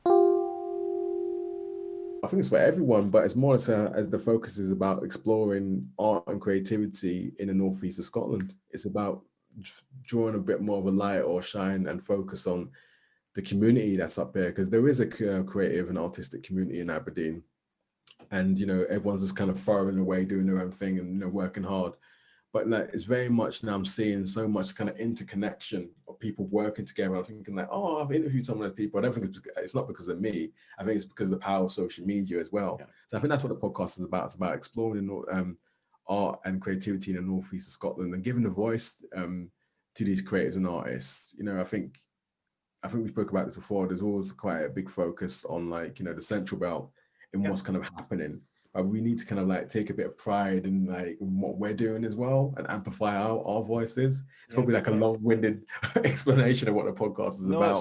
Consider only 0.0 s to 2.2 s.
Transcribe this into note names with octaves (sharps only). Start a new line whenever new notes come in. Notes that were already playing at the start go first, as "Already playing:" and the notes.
F4 G4